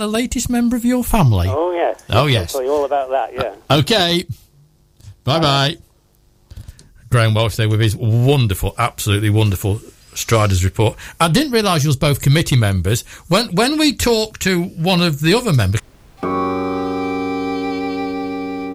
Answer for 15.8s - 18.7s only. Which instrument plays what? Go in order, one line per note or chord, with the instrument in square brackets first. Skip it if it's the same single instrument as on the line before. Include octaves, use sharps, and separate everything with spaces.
[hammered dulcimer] F#2 C#6 [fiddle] G4